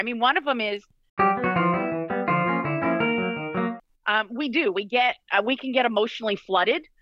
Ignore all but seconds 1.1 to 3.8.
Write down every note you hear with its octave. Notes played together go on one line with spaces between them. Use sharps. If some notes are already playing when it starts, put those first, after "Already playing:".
F#3 G3 G4
B3
F#3 F#4
E3 F3 F4
G3 B3 E4
E3
G3 B3
D3 F3 F4
F3 A#3 C#4
D3 E4
F3 A#3 C#4 E4
D#3 A#3 A#4
F#3 A#3
D#3
F#3 A#3